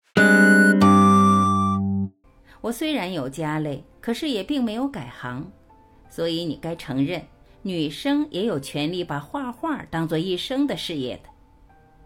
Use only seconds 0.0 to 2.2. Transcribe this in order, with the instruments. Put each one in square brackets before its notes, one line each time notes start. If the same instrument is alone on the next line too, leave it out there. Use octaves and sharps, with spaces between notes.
[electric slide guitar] G3 C4 D4 [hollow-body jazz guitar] G#3 [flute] F#6
[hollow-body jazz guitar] G2 [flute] D6